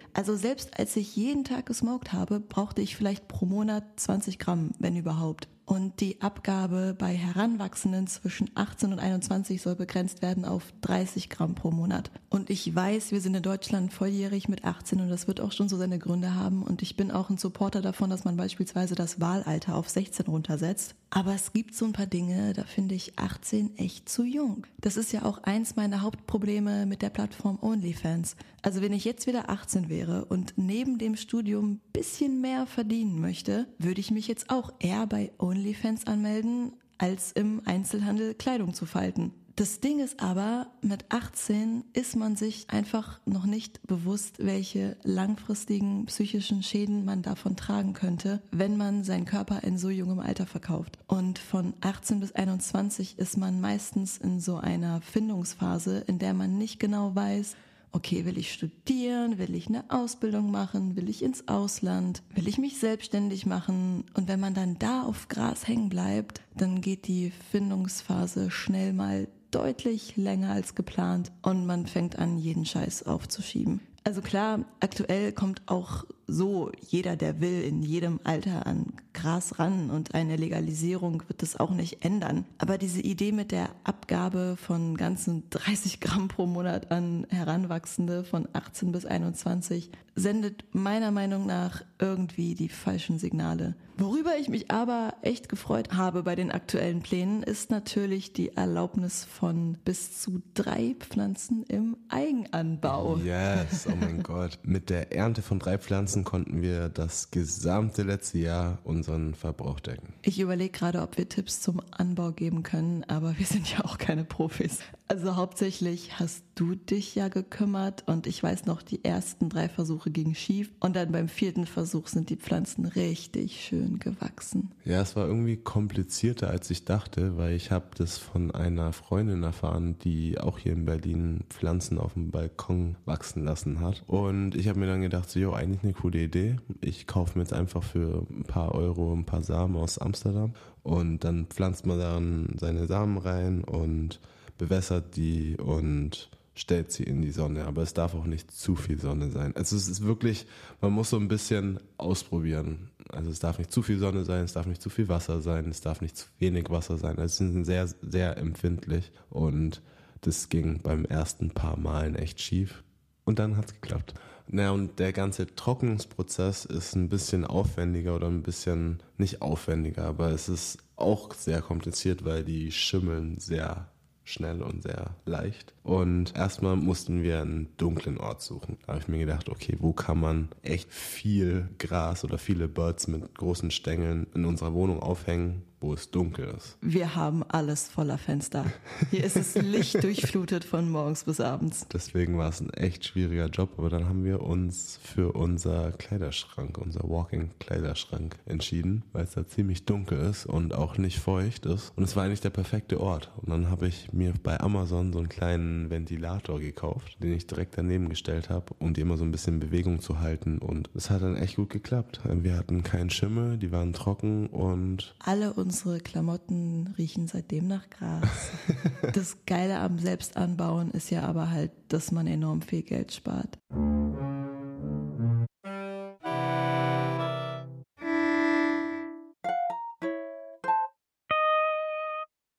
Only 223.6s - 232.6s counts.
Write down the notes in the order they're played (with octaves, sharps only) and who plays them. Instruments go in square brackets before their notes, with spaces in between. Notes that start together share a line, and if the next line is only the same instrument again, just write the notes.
[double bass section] D2
C#3
D2
A#2
[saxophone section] G3
[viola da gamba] C3 E3 [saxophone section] D4 G4 F#5 [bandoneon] E4
[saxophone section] A#4 D5 E5
[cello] D4 E4
[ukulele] F5 F#5
A#5
E4 C#5
C5 A5
[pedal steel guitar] D#5